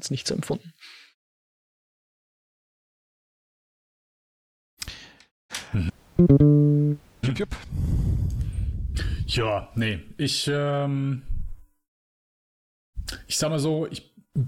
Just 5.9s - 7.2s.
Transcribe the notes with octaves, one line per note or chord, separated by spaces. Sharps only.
F3
C#3
D3